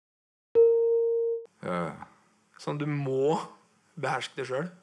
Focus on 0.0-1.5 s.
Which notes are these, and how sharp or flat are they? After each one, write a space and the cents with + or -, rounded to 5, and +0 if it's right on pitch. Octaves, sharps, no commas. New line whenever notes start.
A#4 -15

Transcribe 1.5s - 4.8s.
Ja. Sånn, du må beherske det sjøl.